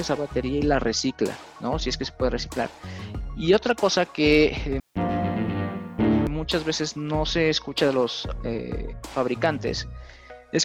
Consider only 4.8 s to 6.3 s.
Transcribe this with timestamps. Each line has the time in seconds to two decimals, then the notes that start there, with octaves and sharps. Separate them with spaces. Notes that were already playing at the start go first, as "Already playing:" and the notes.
4.96 G2 F3 A#3 F4
5.09 G2
5.23 G2
5.36 A2
5.48 G2
5.99 D#2 A2 D3 A3 D4